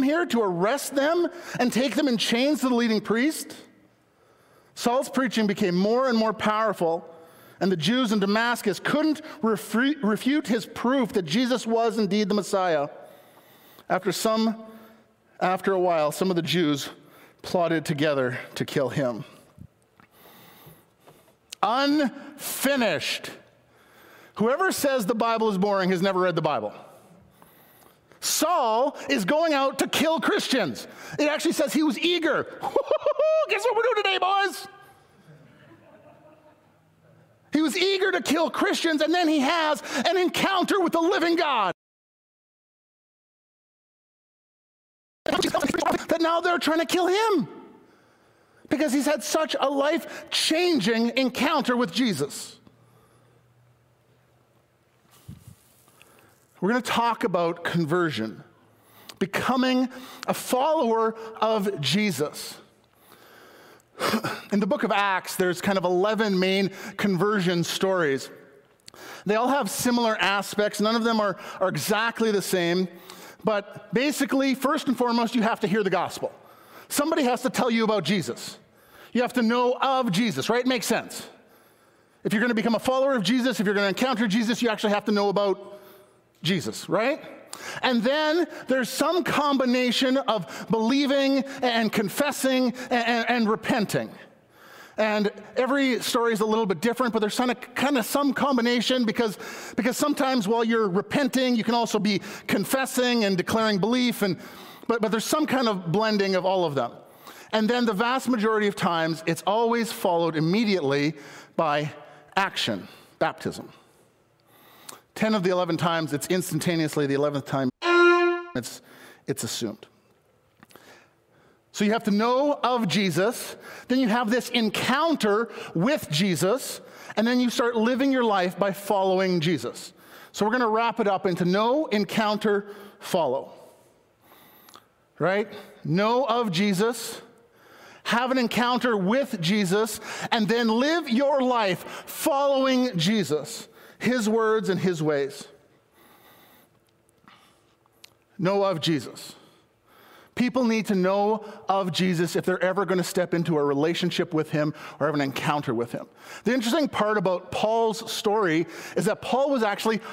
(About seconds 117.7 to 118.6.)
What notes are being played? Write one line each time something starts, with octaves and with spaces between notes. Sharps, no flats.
F4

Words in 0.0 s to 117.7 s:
here to arrest them and take them in chains to the leading priest? Saul's preaching became more and more powerful, and the Jews in Damascus couldn't refute his proof that Jesus was indeed the Messiah. After some after a while, some of the Jews plotted together to kill him. Unfinished. Whoever says the Bible is boring has never read the Bible. Saul is going out to kill Christians. It actually says he was eager. Guess what we're doing today, boys? He was eager to kill Christians, and then he has an encounter with the living God. Now they're trying to kill him because he's had such a life changing encounter with Jesus. We're going to talk about conversion, becoming a follower of Jesus. In the book of Acts, there's kind of 11 main conversion stories. They all have similar aspects. None of them are, are exactly the same. But basically, first and foremost, you have to hear the gospel. Somebody has to tell you about Jesus. You have to know of Jesus, right? It makes sense. If you're going to become a follower of Jesus, if you're going to encounter Jesus, you actually have to know about Jesus, right? And then there's some combination of believing and confessing and, and, repenting. And every story is a little bit different, but there's kind of, kind of some combination because, because sometimes while you're repenting, you can also be confessing and declaring belief, and, but, but there's some kind of blending of all of them. And then the vast majority of times, it's always followed immediately by action, baptism. 10 of the 11 times, it's instantaneously, the 11th time,